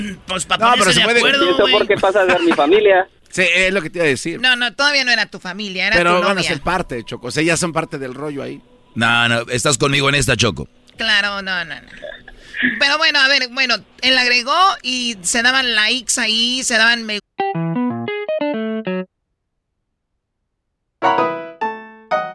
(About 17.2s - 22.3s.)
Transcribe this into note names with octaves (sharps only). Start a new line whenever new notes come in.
G4
E3
B3
A#2
G#4
D#5
D4
A3
F#3
E4 A#4 C#5 F#5 A#5 B5
E4 B4 D#6
A3 A5
D#5 F#5 D#6